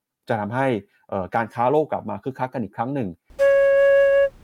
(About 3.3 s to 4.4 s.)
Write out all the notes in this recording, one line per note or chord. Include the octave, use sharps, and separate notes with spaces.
C#5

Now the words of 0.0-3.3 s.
จะทำให้การค้าโลกกลับมาคึกคักกันอีกครั้งหนึ่ง